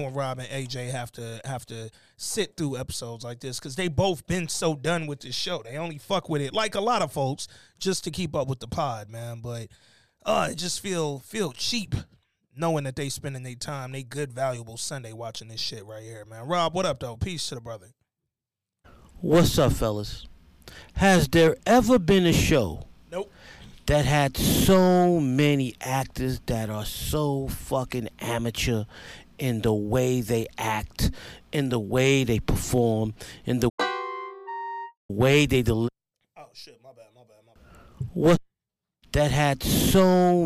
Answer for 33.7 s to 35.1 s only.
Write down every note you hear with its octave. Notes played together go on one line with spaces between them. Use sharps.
F#4 G4 B4 C6
A#5